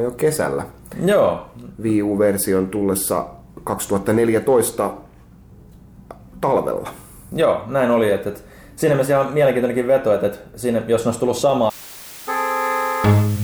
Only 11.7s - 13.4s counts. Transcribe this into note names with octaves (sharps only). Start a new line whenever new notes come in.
C4 G#4 A4
G#2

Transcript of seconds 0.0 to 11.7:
jo kesällä. Joo, Wii U-version tullessa 2014 talvella. Joo, näin oli. Että, että siinä mielessä ihan mielenkiintoinenkin veto, että, että siinä, jos ne olisi tullut samaan